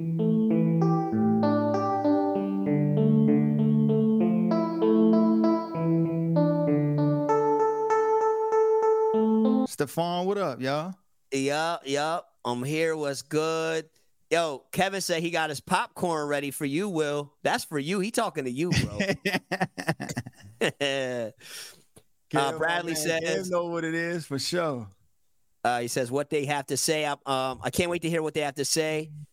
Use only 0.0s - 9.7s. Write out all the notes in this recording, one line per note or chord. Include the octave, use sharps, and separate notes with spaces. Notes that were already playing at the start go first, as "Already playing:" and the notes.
Already playing: E3
A3
E3
G4
A2
D4
G4
D4
G3
D3
A3
D3
A3
A3
F3
E4
A3
E4
E4
E3
E3
D4
D3
D4
A4
A4
A4
A4
A4
A4
A3
C4